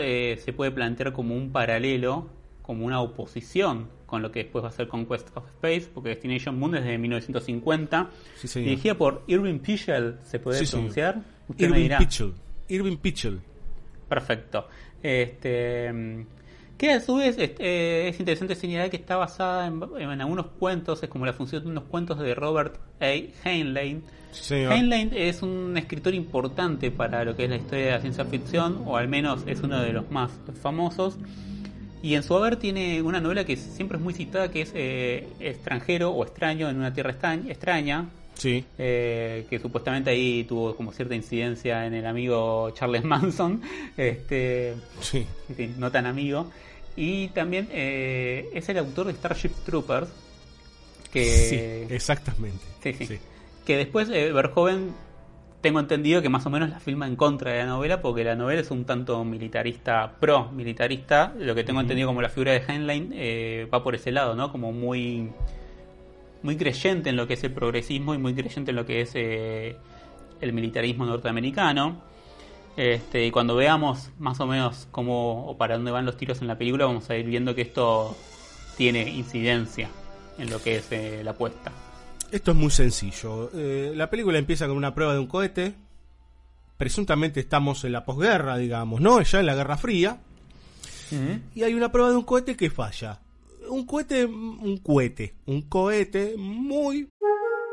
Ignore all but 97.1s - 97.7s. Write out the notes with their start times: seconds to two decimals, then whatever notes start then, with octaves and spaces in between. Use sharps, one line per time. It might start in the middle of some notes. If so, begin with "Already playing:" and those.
97.21 G#4
97.42 A#4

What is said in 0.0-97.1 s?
eh, se puede plantear como un paralelo, como una oposición con lo que después va a ser Conquest of Space, porque Destination Moon es de 1950, Sí, dirigida por Irving Pichel, ¿se puede Sí, pronunciar? Usted me Irving dirá. Pichel. Irving Pichel. Perfecto. Este, que a su vez este, eh, es interesante señalar que está basada en, en algunos cuentos, es como la función de unos cuentos de Robert A. Heinlein. Heinlein es un escritor importante para lo que es la historia de la ciencia ficción, o al menos es uno de los más famosos. Y en su haber tiene una novela que siempre es muy citada, que es eh, Extranjero o Extraño en una tierra extraña, Sí. eh, que supuestamente ahí tuvo como cierta incidencia en el amigo Charles Manson, este, Sí. en fin, no tan amigo. Y también eh, es el autor de Starship Troopers, que, Sí, exactamente. Sí, sí. Sí. que después Verhoeven, tengo entendido que más o menos la filma en contra de la novela, porque la novela es un tanto militarista, pro militarista, lo que tengo entendido como la figura de Heinlein eh, va por ese lado, ¿no? Como muy muy creyente en lo que es el progresismo y muy creyente en lo que es eh, el militarismo norteamericano. Este, y cuando veamos más o menos cómo o para dónde van los tiros en la película, vamos a ir viendo que esto tiene incidencia en lo que es eh, la apuesta. Esto es muy sencillo. Eh, la película empieza con una prueba de un cohete. Presuntamente estamos en la posguerra, digamos, ¿no? Ya en la Guerra Fría. Y hay una prueba de un cohete que falla. Un cohete, un cohete, un cohete muy,